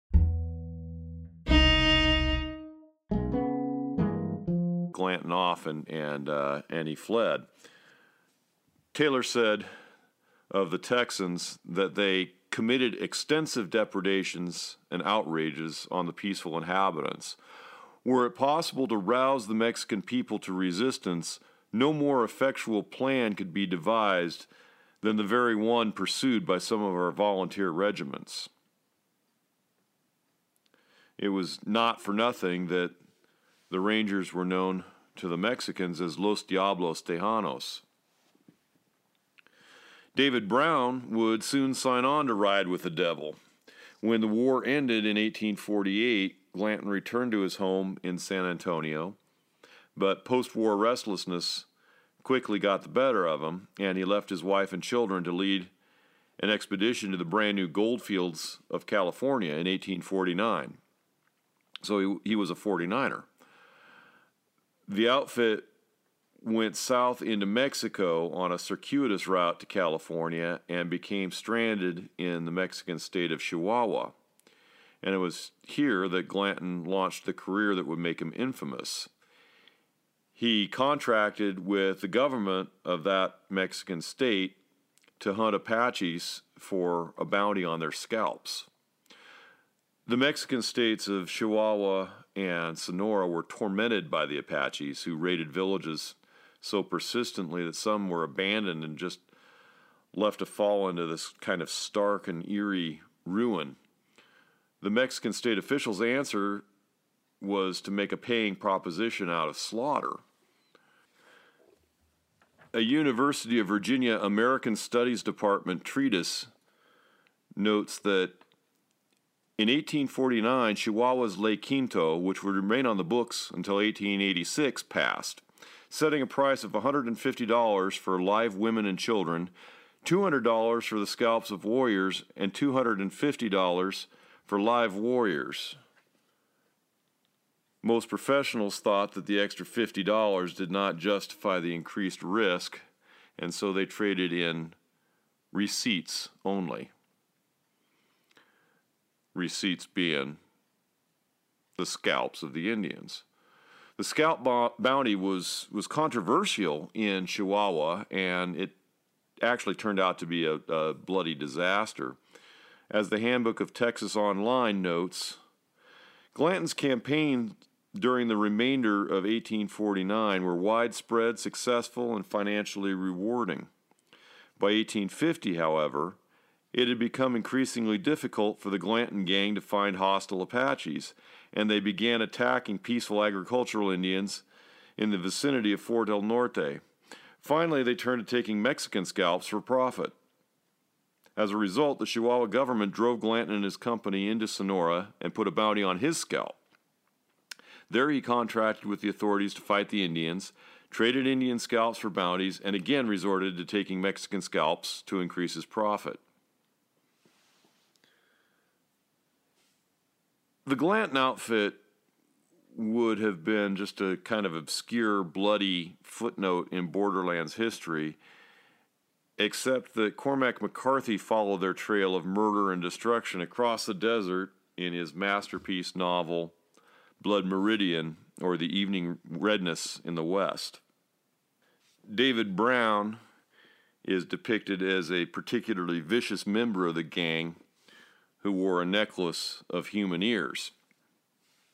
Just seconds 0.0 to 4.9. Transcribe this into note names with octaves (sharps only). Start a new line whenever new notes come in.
E2
E1 C2 D#4
B1 G#3
C#3 B3
G2 E3 G#3 A#3
F3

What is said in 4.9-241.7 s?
Glanton off and, and, uh, and he fled. Taylor said of the Texans that they committed extensive depredations and outrages on the peaceful inhabitants. Were it possible to rouse the Mexican people to resistance, no more effectual plan could be devised than the very one pursued by some of our volunteer regiments. It was not for nothing that the Rangers were known to the Mexicans as Los Diablos Tejanos. David Brown would soon sign on to ride with the devil. When the war ended in 1848, Glanton returned to his home in San Antonio, but post war restlessness quickly got the better of him, and he left his wife and children to lead an expedition to the brand new goldfields of California in 1849. So he, he was a 49er. The outfit went south into Mexico on a circuitous route to California and became stranded in the Mexican state of Chihuahua. And it was here that Glanton launched the career that would make him infamous. He contracted with the government of that Mexican state to hunt Apaches for a bounty on their scalps. The Mexican states of Chihuahua and Sonora were tormented by the Apaches, who raided villages so persistently that some were abandoned and just left to fall into this kind of stark and eerie ruin. The Mexican state officials' answer was to make a paying proposition out of slaughter. a University of Virginia American Studies Department treatise notes that in 1849, Chihuahua's Ley Quinto, which would remain on the books until 1886, passed, setting a price of $150 for live women and children, $200 for the scalps of warriors, and $250 for live warriors. Most professionals thought that the extra $50 did not justify the increased risk, and so they traded in receipts only. Receipts being the scalps of the Indians. The scalp bounty was, was controversial in Chihuahua, and it actually turned out to be a, a bloody disaster. As the Handbook of Texas Online notes, Glanton's campaign during the remainder of 1849 were widespread, successful, and financially rewarding. By 1850, however, it had become increasingly difficult for the Glanton gang to find hostile Apaches, and they began attacking peaceful agricultural Indians in the vicinity of Fort El Norte. Finally, they turned to taking Mexican scalps for profit. As a result, the Chihuahua government drove Glanton and his company into Sonora and put a bounty on his scalp. There he contracted with the authorities to fight the Indians, traded Indian scalps for bounties, and again resorted to taking Mexican scalps to increase his profit. The Glanton outfit would have been just a kind of obscure, bloody footnote in Borderlands history, except that Cormac McCarthy followed their trail of murder and destruction across the desert in his masterpiece novel, blood meridian or the evening redness in the west. David Brown is depicted as a particularly vicious member of the gang who wore a necklace of human ears.